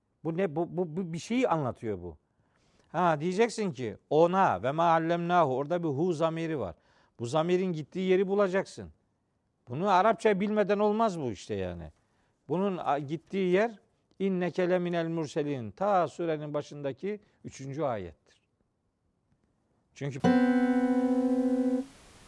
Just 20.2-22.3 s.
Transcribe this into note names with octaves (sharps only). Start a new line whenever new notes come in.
B3 C4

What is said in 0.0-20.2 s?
Bu ne bu, bu, bu bir şeyi anlatıyor bu. Ha diyeceksin ki ona ve meallemnahu orada bir hu zamiri var. Bu zamirin gittiği yeri bulacaksın. Bunu Arapça bilmeden olmaz bu işte yani. Bunun gittiği yer İnneke leminel murselin. Ta surenin başındaki üçüncü ayettir. Çünkü